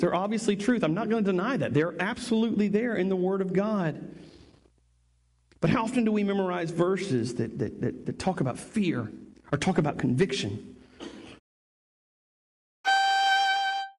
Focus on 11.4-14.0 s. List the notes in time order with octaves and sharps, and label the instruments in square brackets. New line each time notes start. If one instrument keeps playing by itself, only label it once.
[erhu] G5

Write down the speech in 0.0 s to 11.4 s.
They're obviously truth. I'm not going to deny that. They're absolutely there in the Word of God. But how often do we memorize verses that, that, that, that talk about fear? Or talk about conviction